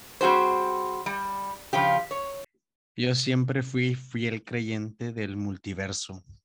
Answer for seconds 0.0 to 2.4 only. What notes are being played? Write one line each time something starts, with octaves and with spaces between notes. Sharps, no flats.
G3 C4 F#4 G#4 C5
G3
C#3 F3 F4 G4
C#5